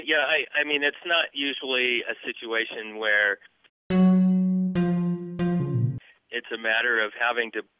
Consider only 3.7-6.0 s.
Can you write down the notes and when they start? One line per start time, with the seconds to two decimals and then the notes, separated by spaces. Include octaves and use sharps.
3.90 F#3
4.75 F3
5.39 F3
5.60 C#3
5.74 A#2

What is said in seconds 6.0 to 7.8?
it's a matter of having to